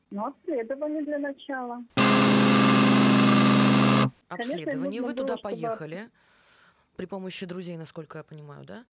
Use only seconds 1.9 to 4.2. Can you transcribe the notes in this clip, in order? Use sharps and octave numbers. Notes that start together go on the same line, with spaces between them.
C3 G#3